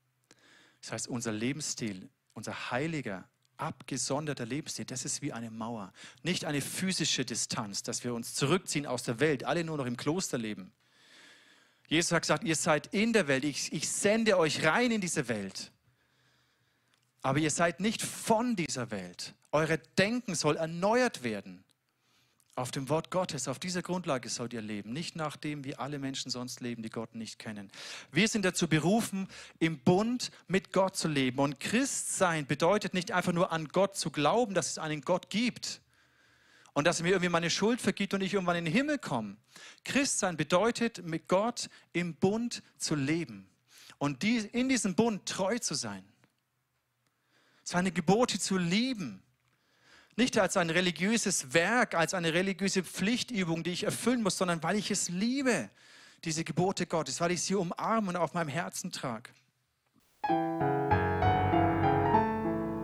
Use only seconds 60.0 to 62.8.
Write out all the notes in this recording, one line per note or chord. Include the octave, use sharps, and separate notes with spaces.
G#5
E3 G5
C#3 F#5
F#2 G#5
G1 F#5
E3 F5
C#3 G5
A#5
A3 A5
E3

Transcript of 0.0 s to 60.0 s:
Das heißt, unser Lebensstil, unser heiliger, abgesonderter Lebensstil, das ist wie eine Mauer. Nicht eine physische Distanz, dass wir uns zurückziehen aus der Welt, alle nur noch im Kloster leben. Jesus hat gesagt, ihr seid in der Welt, ich, ich sende euch rein in diese Welt. Aber ihr seid nicht von dieser Welt. Eure Denken soll erneuert werden. Auf dem Wort Gottes, auf dieser Grundlage sollt ihr leben, nicht nach dem, wie alle Menschen sonst leben, die Gott nicht kennen. Wir sind dazu berufen, im Bund mit Gott zu leben. Und Christsein bedeutet nicht einfach nur an Gott zu glauben, dass es einen Gott gibt und dass er mir irgendwie meine Schuld vergibt und ich irgendwann in den Himmel komme. Christsein bedeutet, mit Gott im Bund zu leben und in diesem Bund treu zu sein. Seine Gebote zu lieben nicht als ein religiöses Werk, als eine religiöse Pflichtübung, die ich erfüllen muss, sondern weil ich es liebe, diese Gebote Gottes, weil ich sie umarme und auf meinem Herzen trage.